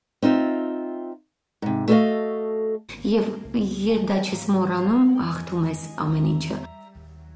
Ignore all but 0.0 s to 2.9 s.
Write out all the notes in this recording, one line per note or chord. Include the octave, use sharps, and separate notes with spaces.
C4 D#4 F4 E5
G#2 C3
A3 F#4 A4 B4 D#5 F5